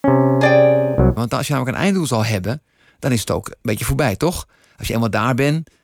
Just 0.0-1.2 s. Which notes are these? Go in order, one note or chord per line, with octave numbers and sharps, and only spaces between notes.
C3 C#4
G#4 D5 G5
C2 F#3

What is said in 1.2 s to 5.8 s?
Want als je namelijk een einddoel zal hebben, dan is het ook een beetje voorbij, toch? Als je eenmaal daar bent,